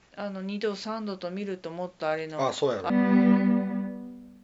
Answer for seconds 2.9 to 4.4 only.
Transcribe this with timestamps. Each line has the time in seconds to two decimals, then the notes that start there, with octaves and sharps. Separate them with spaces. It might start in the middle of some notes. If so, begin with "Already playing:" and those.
Already playing: G3 B3